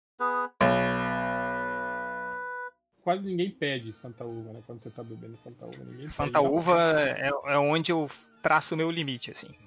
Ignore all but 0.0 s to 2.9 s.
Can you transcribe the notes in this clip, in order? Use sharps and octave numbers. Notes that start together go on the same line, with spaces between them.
B3 G#4 B4
B1 B4